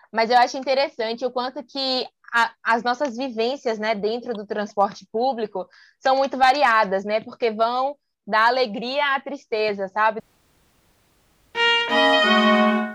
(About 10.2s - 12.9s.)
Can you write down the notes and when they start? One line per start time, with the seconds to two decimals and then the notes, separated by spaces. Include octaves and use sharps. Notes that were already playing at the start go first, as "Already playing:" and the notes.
11.56 A#4
11.90 A#3 C#4 D#5 B5
12.24 G#3 A3 F#4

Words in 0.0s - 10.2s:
Mas eu acho interessante o quanto que a, as nossas vivências, né, dentro do transporte público são muito variadas, né? Porque vão da alegria à tristeza, sabe?